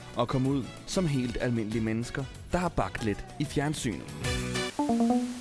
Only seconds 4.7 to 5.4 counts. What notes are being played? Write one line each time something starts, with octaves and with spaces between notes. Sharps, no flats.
D4
A#3
A#3
B3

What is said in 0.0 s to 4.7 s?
og kom ud som helt almindelige mennesker, der har bagt lidt i fjernsynet.